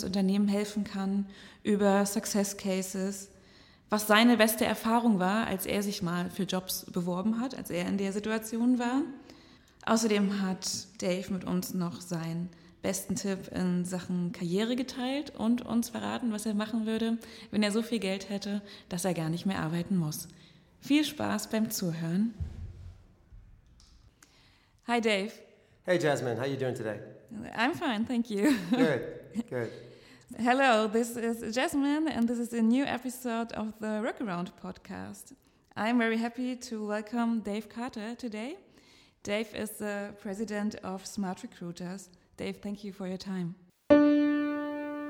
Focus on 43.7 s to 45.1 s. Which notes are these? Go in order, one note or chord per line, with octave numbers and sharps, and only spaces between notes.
D4